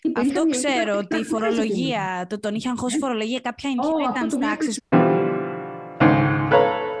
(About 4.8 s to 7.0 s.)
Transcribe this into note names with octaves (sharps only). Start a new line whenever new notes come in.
B2 D3 E3 F3 G3
C#2 G#2 D3 D#3
A4 B4 C#5 F5 A#5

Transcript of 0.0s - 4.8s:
Αυτό ξέρω, ότι η φορολογία, το, τον είχαν χώσει φορολογία, κάποια oh, ήταν στι τάξει